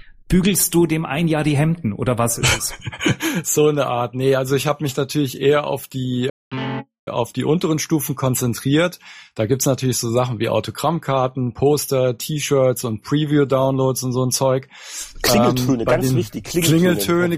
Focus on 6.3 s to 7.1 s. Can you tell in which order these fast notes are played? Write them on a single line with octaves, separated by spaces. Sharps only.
C3 A3 C#4